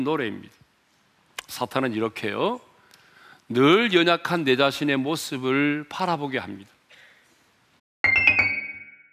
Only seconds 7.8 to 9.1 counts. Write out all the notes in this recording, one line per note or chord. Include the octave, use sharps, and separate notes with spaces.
C7
E7
D#7
C#7